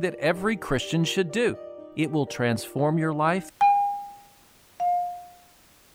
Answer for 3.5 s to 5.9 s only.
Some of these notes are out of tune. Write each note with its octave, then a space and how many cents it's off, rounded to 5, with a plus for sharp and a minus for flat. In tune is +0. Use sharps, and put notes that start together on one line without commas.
G#5 -45
F5 +25